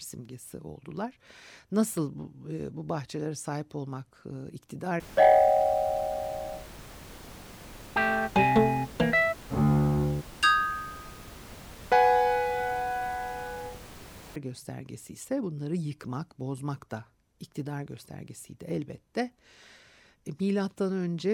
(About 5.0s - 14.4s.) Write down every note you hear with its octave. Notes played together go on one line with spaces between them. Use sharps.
C#5 D#5 F#5 G5
A3 G4
C3 G3 G#5
A3
E3 A#3
E5
D2
D#6 G6 G#6 F7
B4 F#5 G#5